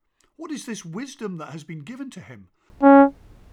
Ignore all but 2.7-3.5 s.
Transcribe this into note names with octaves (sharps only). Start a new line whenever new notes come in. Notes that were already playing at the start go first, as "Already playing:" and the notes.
C#4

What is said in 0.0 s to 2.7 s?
What is this wisdom that has been given to him?